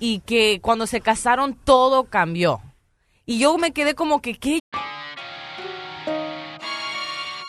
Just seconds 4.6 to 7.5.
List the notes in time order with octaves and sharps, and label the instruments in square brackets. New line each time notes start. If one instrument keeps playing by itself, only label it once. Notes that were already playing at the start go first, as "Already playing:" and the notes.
[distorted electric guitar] D3 [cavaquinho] A4 G#5 D#6 [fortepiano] D6
[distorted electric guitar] D#3 C#4 [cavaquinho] F4 G5
[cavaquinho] F#4 G4
[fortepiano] D#4 [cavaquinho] C#5 D#5 F5
[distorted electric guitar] A#3 G#4 [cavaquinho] E4 [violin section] C#6 F6
[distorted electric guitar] F#4 D5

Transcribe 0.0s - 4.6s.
y que cuando se casaron todo cambió. Y yo me quedé como que, ¿qué?